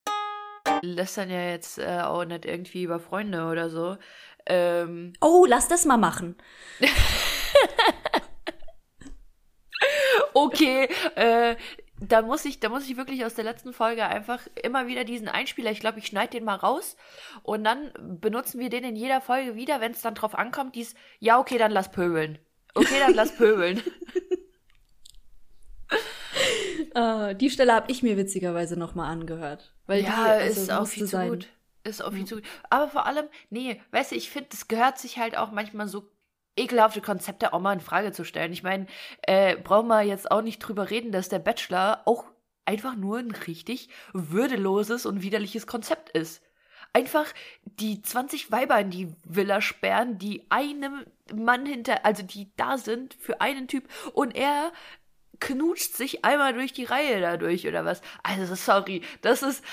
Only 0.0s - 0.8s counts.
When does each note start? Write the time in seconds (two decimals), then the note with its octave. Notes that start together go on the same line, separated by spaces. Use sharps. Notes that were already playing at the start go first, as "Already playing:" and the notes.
0.07 G#4
0.66 D#3 G#3 D4 G4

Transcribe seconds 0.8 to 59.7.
lästern ja jetzt äh, auch nicht irgendwie über Freunde oder so. Ähm, Oh, lass das mal machen. okay, äh, da muss ich, da muss ich wirklich aus der letzten Folge einfach immer wieder diesen Einspieler, ich glaube, ich schneide den mal raus und dann benutzen wir den in jeder Folge wieder, wenn es dann drauf ankommt, dies, ja, okay, dann lass pöbeln. Okay, dann lass pöbeln. Äh, die Stelle habe ich mir witzigerweise noch mal angehört. Weil ja, die, also, ist auch viel zu sein. gut. Ist auch viel zu gut. Aber vor allem, nee, weißt du, ich finde, das gehört sich halt auch manchmal so ekelhafte Konzepte auch mal in Frage zu stellen. Ich meine, äh, brauchen wir jetzt auch nicht drüber reden, dass der Bachelor auch einfach nur ein richtig würdeloses und widerliches Konzept ist. Einfach die 20 Weiber in die Villa sperren, die einem Mann hinter, also die da sind für einen Typ und er knutscht sich einmal durch die Reihe dadurch oder was. Also sorry, das ist